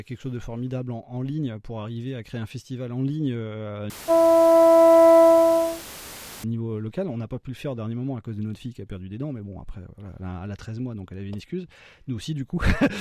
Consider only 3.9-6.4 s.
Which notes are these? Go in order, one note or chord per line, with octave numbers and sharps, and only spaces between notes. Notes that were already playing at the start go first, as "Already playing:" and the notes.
E4